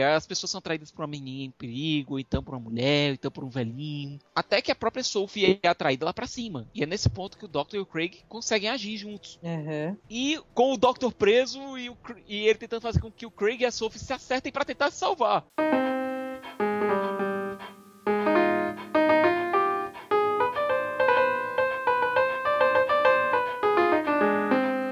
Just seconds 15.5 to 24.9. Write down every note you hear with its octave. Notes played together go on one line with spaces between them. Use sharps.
D#4
C4
G#3
G#3
G3
G3
G#3
D#4
F4
D#4
D#4
F4
G4
G#4
B4
D5
C5
C5
B4
C5
C5
B4
B4
C5
D5
C5
C5
D5
C5
B4
G#4
F4
D#4
D4
G#3
C4